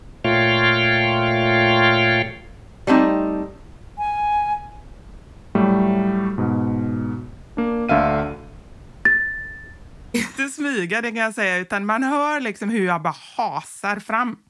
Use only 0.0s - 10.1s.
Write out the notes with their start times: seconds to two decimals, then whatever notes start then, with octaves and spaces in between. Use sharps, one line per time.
0.24 A#2 A3 F4 C#5 F5 G5
2.87 G3 A3 C4 D#4
3.98 G#5
5.55 A2 F#3 G3 A3
6.38 G#2 B2
7.57 A#3 D4
7.89 D2 D3 E5 F5 D#7
9.05 A6